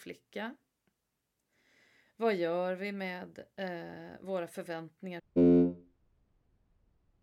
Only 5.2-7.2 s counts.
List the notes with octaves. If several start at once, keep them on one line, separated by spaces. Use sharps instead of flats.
F2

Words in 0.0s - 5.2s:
flicka? Vad gör vi med eh, våra förväntningar